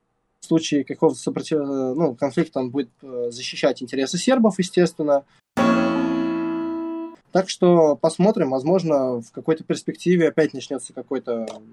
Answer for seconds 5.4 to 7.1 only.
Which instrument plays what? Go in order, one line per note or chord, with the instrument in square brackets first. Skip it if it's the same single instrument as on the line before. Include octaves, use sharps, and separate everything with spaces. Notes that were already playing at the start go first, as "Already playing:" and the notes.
[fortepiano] F2 C#4 [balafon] A#3 [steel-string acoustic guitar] E4
[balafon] C4